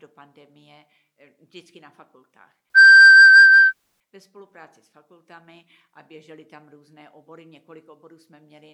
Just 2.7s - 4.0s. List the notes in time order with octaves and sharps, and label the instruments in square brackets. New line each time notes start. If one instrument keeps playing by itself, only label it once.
[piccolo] G6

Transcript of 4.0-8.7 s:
ve spolupráci s fakultami a běžely tam různé obory. Několik oborů jsme měli